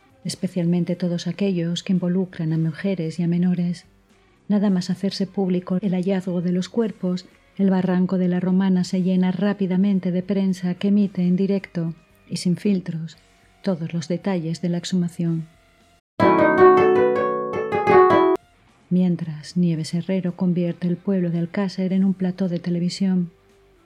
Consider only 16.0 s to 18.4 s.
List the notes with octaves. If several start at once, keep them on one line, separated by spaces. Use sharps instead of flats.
D#3 F#3 A3 C#4 E4
D#4
F#4
A4
B4
C#5
A4
G#4
F#4 G#4
E4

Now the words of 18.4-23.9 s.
Mientras Nieves Herrero convierte el pueblo de Alcácer en un plató de televisión.